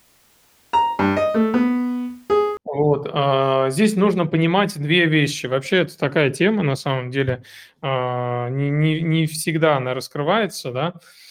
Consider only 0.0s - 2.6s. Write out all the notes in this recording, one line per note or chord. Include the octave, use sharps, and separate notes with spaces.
A#5
G2
D#5
A3
B3
G#4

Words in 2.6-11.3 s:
вот, а, здесь нужно понимать две вещи. Вообще это такая тема, на самом деле, а, не, не, не всегда она раскрывается, да,